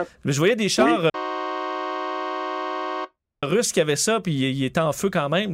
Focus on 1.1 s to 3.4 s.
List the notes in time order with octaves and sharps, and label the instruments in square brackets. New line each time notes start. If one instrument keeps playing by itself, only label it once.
[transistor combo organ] D#4 F#4 C5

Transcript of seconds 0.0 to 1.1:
je voyais des chars Oui.